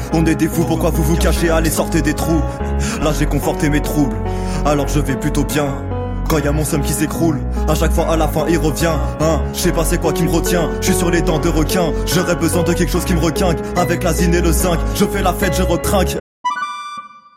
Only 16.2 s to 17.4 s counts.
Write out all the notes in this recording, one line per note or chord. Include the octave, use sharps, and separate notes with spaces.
B5
D6
F#6
D6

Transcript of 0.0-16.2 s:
on est des fous, pourquoi vous vous cachez? Allez sortez des trous. Là j'ai conforté mes troubles, alors je vais plutôt bien. Quand y mon somme qui s'écroule, à chaque fois à la fin il revient, hein, je sais pas c'est quoi qui me retient, je suis sur les dents de requin, j'aurais besoin de quelque chose qui me requinque, avec la zine et le zinc, je fais la fête, je retrinque,